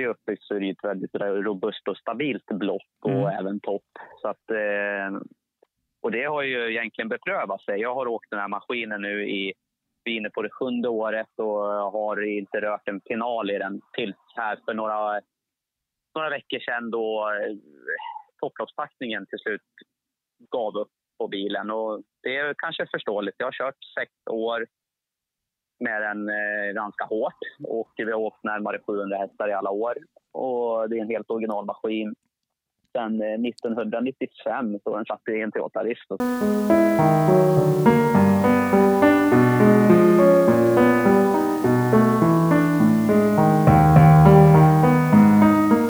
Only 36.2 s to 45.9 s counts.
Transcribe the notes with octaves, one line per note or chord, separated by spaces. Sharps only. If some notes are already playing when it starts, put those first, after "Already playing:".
Already playing: B3
G#3
E4
D#3
F#3
D3
A#3
G2
B3
G3
D4
B2
G#3
F3
C#4
A#2
B3
G3
D#4
B2
A3
E3
D4
A2
G#3
D#3
D#2
D#2
G3
D#3
B3
G#2
D#4
A#3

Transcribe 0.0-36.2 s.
är uppbyggt så är det ju ett väldigt robust och stabilt block och Mm. även topp. Så att, eh, och det har ju egentligen beprövat sig. Jag har åkt den här maskinen nu i vi är inne på det sjunde året och har inte rört en penal i den tills här för några, några veckor sedan då eh, topploppspackningen till slut gav upp på bilen. Och det är kanske förståeligt. Jag har kört sex år med den eh, ganska hårt och vi har åkt närmare 700 hästar i alla år. Och det är en helt originalmaskin. Sen eh, 1995 så den satt i en Toyota Risto